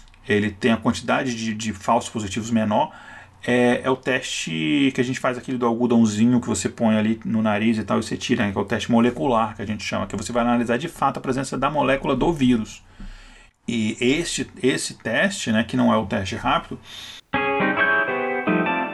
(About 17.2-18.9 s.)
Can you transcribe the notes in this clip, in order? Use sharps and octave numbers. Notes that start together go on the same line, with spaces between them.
C#4 G#4 C#5
G3 C4 C#4 D#4
E4 G#4 C#5 D#5 G6
B3 G4 C5
F3 G3 A3 D#4
C4 F4 D5 A5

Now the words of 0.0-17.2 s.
ele tem a quantidade de, de falsos positivos menor, é, é, o teste que a gente faz aquele do algodãozinho que você põe ali no nariz e tal e você tira, né, que é o teste molecular que a gente chama, que você vai analisar de fato a presença da molécula do vírus. E este, esse teste, né, que não é o teste rápido,